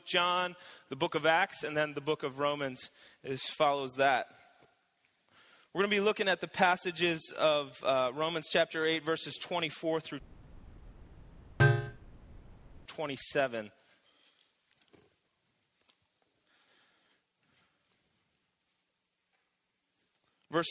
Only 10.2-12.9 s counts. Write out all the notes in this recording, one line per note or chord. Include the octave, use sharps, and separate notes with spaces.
A#2 C#3 G6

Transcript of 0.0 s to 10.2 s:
John, the book of Acts, and then the book of Romans is, follows that. We're going to be looking at the passages of uh, Romans chapter 8, verses 24 through